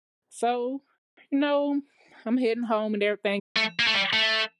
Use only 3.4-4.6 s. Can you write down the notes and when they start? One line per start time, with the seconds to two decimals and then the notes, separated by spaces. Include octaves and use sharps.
3.56 A3
3.79 A#3
3.87 A3
3.94 G3
4.13 A3